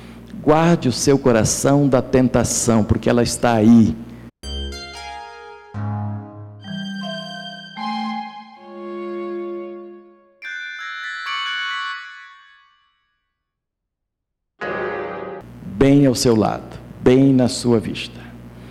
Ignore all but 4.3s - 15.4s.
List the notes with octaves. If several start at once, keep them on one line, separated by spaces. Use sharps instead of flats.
C#2 G6
F5 C7
G#4 A#4 G#5
G#2 C#3
E3 G3 G6
E5 F5 C6
A3 G5 G#5 C6
G#3 F4 C#5
F#6 G6 A6 C7 D7
E6 G#6 A#6
A6 B6
C#6 D6 G#6 C#7 D7 F#7
F#6 G#6 C#7
B6
G#1 C#2 F#3 G#3 G4 G#4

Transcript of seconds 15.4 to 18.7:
bem ao seu lado, bem na sua vista.